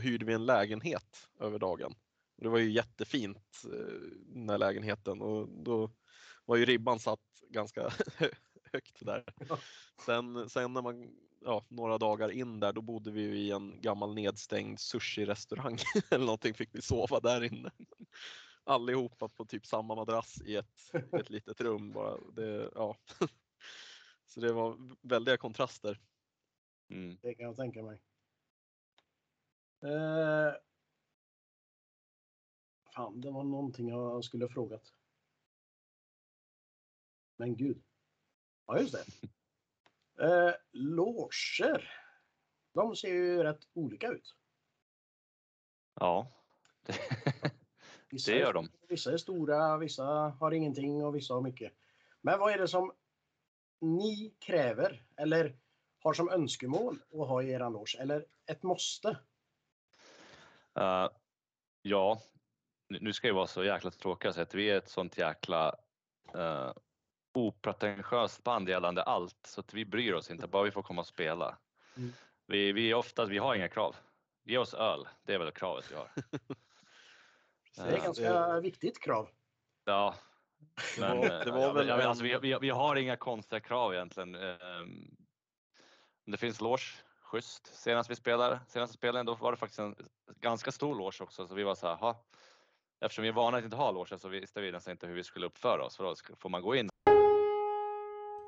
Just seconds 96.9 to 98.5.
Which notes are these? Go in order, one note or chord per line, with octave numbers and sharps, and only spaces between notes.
G#4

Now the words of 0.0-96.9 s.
hyrde vi en lägenhet över dagen. Det var ju jättefint, eh, den här lägenheten och då var ju ribban satt ganska högt där. Sen, sen när man, ja, några dagar in där, då bodde vi ju i en gammal nedstängd sushi-restaurang eller någonting fick vi sova där inne. Allihopa på typ samma madrass i ett, ett litet rum bara. Det, ja. Så det var väldiga kontraster. Mm. Det kan jag tänka mig. Eh, fan, det var någonting jag skulle ha frågat. Men gud. Ja, just det. Eh, loger. De ser ju rätt olika ut. Ja, Vissa det gör de. Vissa är stora, vissa har ingenting och vissa har mycket. Men vad är det som ni kräver eller har som önskemål att ha i er loge? Eller ett måste? Eh, ja, nu ska jag vara så jäkla tråkig så att vi är ett sånt jäkla uh, opretentiöst band gällande allt så att vi bryr oss inte, bara vi får komma och spela. Mm. Vi, vi är ofta, vi har inga krav. Ge oss öl, det är väl kravet vi har. Det är ett Ja, ganska viktigt krav. Ja, men var- det var väl jag en- alltså, vi, vi, vi har inga konstiga krav egentligen. Ehm, Det finns loge, schysst. Senast vi spelade, senaste spelningen då var det faktiskt en ganska stor loge också så vi var så här, "Ha." Eftersom vi är vana att inte ha loge så visste vi nästan inte hur vi skulle uppföra oss. För då, får man gå in